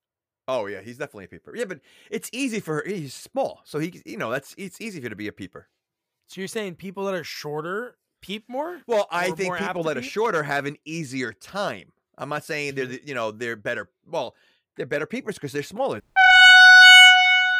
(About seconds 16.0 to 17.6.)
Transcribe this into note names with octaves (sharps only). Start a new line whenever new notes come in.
F#5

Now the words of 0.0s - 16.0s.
Oh yeah, he's definitely a peeper. Yeah, but it's easy for her. He's small, so he, you know, that's it's easy for him to be a peeper. So you're saying people that are shorter peep more? Well, I think people that are shorter have an easier time. I'm not saying they're, you know, they're better. Well, they're better peepers because they're smaller.